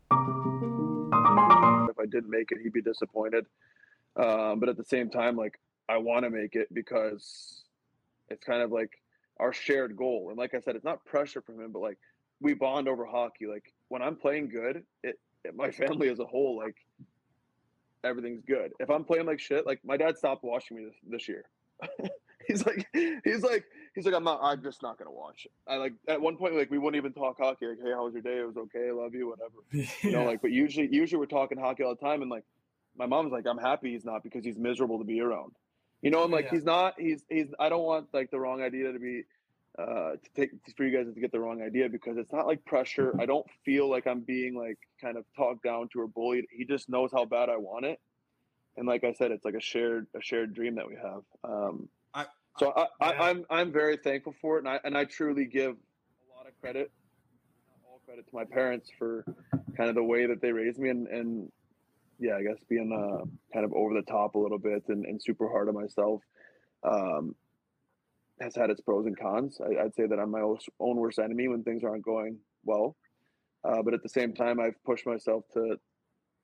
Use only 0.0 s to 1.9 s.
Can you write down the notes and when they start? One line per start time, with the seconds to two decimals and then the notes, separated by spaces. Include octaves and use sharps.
0.11 C3 A#5 D6
0.27 C3
0.45 C3
0.61 A#3
0.78 D#3
0.95 D#3
1.12 A#2 C6 D#6
1.25 G#3 A#5 D6
1.37 G#5 C6
1.47 F3 A#5 D6
1.63 A#2 C6 D#6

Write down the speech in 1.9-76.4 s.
If I didn't make it, he'd be disappointed. Um, but at the same time, like I want to make it because it's kind of like our shared goal. And like I said, it's not pressure from him, but like we bond over hockey. Like when I'm playing good, it, it my family as a whole, like everything's good. If I'm playing like shit, like my dad stopped watching me this, this year. he's like, he's like, he's like, I'm not, I'm just not gonna watch it. I like at one point, like we wouldn't even talk hockey. Like, hey, how was your day? It was okay. I love you, whatever. Yeah. You know, like, but usually, usually we're talking hockey all the time, and like, my mom's like, I'm happy he's not because he's miserable to be around. You know, I'm like, yeah. he's not. He's he's. I don't want like the wrong idea to be uh to take for you guys to get the wrong idea because it's not like pressure. I don't feel like I'm being like kind of talked down to or bullied. He just knows how bad I want it, and like I said, it's like a shared a shared dream that we have. Um, I, so I, I, yeah. I'm I'm very thankful for it, and I and I truly give a lot of credit, all credit to my parents for kind of the way that they raised me and and yeah, I guess being uh, kind of over the top a little bit and, and super hard on myself um, has had its pros and cons. I, would say that I'm my own worst enemy when things aren't going well, uh, but at the same time, I've pushed myself to